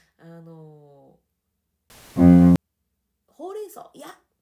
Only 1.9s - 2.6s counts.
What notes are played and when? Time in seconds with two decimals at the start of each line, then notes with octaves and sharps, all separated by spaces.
2.18 F2